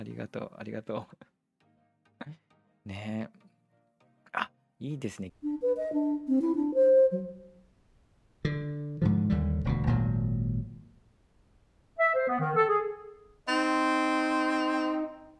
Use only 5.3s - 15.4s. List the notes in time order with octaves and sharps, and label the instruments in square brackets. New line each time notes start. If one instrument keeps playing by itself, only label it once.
[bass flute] D4
B4
D#5
D4
C4
E4
D4
C5
F#3
[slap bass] D3
G#2 D3 F3
D#2 D3 G3
E1 D2 B2
G#1 A#2 D#3 F#3
[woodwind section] E5
C5
B3
D#3
A4
G#4
[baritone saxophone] C4 [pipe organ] D#4